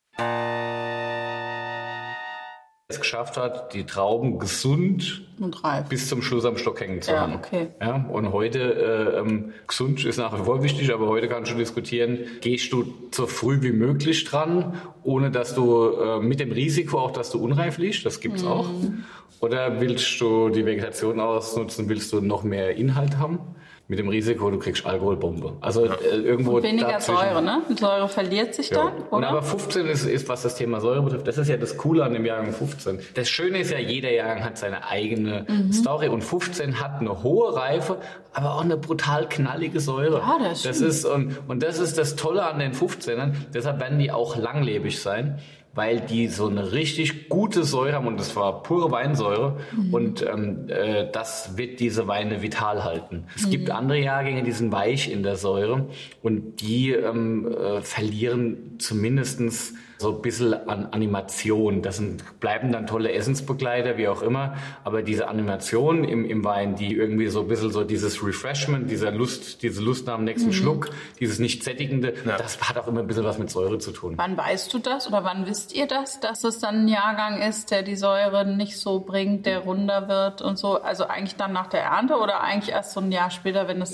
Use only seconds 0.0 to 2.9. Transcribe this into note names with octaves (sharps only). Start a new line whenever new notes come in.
A#2 D5 D#5 F#5 A5 A#5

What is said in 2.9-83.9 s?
es geschafft hat, die Trauben gesund Und reif. bis zum Schluss am Stock hängen zu Ja, haben. okay. Ja, und heute, äh, ähm, gesund ist nach wie vor wichtig, aber heute kannst du diskutieren, gehst du so früh wie möglich dran, ohne dass du, äh, mit dem Risiko auch, dass du unreif liegst, das gibt's auch. Oder willst du die Vegetation ausnutzen, willst du noch mehr Inhalt haben? Mit dem Risiko, du kriegst Alkoholbombe. Also äh, irgendwo Weniger dazwischen. Säure, ne? Die Säure verliert sich Ja. dann, Und oder? aber 15 ist, ist, was das Thema Säure betrifft, das ist ja das Coole an dem Jahrgang 15. Das Schöne ist ja, jeder Jahrgang hat seine eigene Mhm. Story und 15 hat eine hohe Reife, aber auch eine brutal knallige Säure. Ja, das das ist und, und das ist das Tolle an den 15ern. Deshalb werden die auch langlebig sein. Weil die so eine richtig gute Säure haben und das war pure Weinsäure Mhm. und ähm, äh, das wird diese Weine vital halten. Es gibt Mhm. andere Jahrgänge, die sind weich in der Säure und die ähm, äh, verlieren zumindestens so ein bisschen an Animation. Das sind, bleiben dann tolle Essensbegleiter, wie auch immer, aber diese Animation im, im Wein, die irgendwie so ein bisschen so dieses Refreshment, dieser Lust, diese Lust nach dem nächsten Schluck, dieses nicht sättigende, Ja. das hat auch immer ein bisschen was mit Säure zu tun. Wann weißt du das oder wann wisst ihr das, dass es dann ein Jahrgang ist, der die Säure nicht so bringt, der runder wird und so? Also eigentlich dann nach der Ernte oder eigentlich erst so ein Jahr später, wenn es